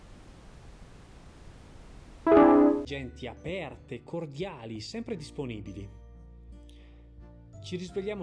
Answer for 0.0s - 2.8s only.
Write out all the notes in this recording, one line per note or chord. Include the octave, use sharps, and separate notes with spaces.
C4 D4 E4 G#4